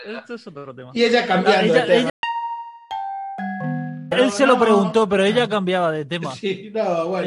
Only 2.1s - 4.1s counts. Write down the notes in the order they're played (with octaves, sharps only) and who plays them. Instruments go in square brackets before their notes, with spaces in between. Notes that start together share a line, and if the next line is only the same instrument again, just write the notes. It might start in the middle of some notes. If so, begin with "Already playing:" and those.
[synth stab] A#5
[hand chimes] G5 [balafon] A5
[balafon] G3 [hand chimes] F#5 G#6
[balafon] D#3 B3